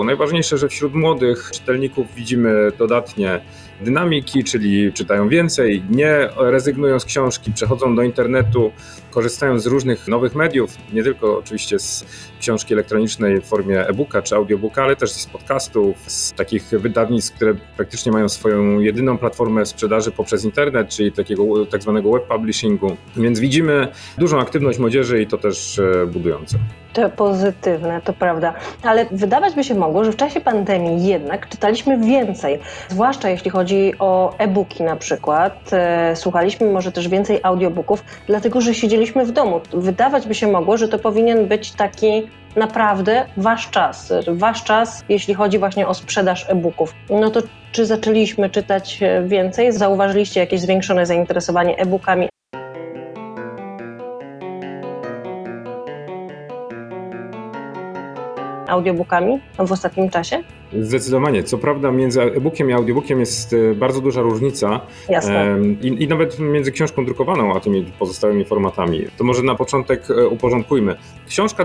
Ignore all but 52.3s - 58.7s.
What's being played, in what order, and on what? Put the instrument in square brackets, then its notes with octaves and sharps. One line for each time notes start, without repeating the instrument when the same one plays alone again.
[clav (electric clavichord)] C3 A#4
E3
C3
A3
A#2 B4
G3
A#2
B3
C#3
F#3
C#3
B3
A#2 D#5
F#3
A#2
B3
D3
F#3
D3
B3
A#2
F#3
A#2
A3
C#3 A#4
F#3 A#4
C#3 A#4
B3 A4
C#3 G4